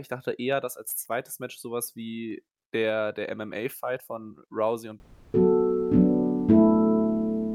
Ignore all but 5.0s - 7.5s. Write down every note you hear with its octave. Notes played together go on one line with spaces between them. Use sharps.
F#3 B3 F#4 A4
F#3 B3 D4
A3 E4 A4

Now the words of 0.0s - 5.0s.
Ich dachte eher, dass als zweites Match sowas wie der, der MMA-Fight von Rousey und